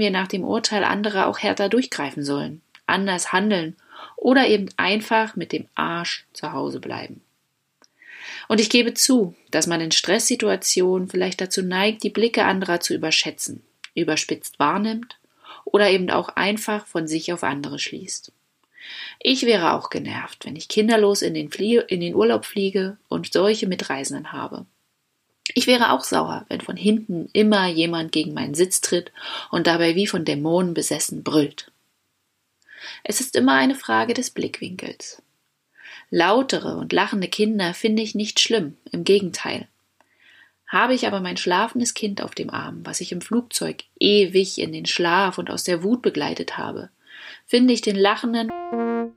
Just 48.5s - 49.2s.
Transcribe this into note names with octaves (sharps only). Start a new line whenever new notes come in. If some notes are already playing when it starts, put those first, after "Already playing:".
Already playing: F4
A#3